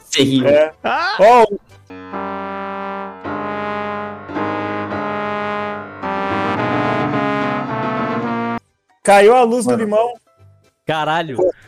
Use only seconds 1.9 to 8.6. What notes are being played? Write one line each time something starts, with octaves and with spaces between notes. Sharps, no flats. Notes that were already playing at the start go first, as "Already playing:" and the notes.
Already playing: F#2
F#2 G3
G1 G2 G#3
G2
G#1 G#2 G#3
G1 G2 G#3
F2 G3
F#2
G#1 G#2
A#1 A#2
B1 B2 G#3
D2 D3
D2 D3
D2 D3
C#2 C#3 G#3
B1 B2
B1 B2 A3
B1 B2
A#1 A#2
A#1 A#2
A#3